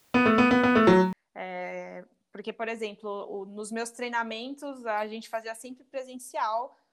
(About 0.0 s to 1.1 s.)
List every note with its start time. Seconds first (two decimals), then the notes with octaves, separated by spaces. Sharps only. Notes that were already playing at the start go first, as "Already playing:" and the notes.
0.14 B3
0.26 A3
0.38 B3
0.51 B3
0.63 B3
0.75 A3
0.87 F#3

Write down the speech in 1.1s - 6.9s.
É, porque, por exemplo, o, nos meus treinamentos a gente fazia sempre presencial,